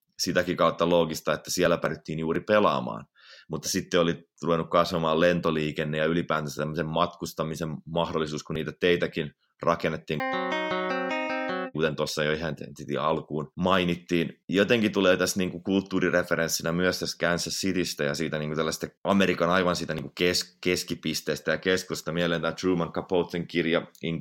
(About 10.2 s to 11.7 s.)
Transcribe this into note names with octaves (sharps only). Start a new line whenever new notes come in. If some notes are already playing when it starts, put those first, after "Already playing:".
Already playing: C4
F#3
D#4
F#3
C4
D#4
C4
F#3